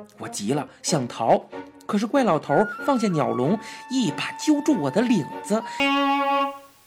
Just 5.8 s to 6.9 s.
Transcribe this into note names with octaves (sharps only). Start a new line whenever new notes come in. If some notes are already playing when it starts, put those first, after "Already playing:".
Already playing: C#4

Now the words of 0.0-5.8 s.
我急了，想逃。可是怪老头放下鸟笼，一把揪住我的领子，